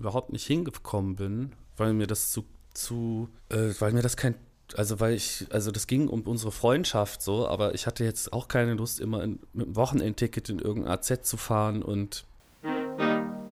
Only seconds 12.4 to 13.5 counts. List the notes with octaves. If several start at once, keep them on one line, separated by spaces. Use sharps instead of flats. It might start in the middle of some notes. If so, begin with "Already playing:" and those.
D#3 C4
D#3 G3 A#3 D#4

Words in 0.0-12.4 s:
überhaupt nicht hingekommen bin, weil mir das zu, zu äh, weil mir das kein also weil ich, also das ging um unsere Freundschaft so, aber ich hatte jetzt auch keine Lust, immer in, mit einem Wochenendticket in irgendein AZ zu fahren und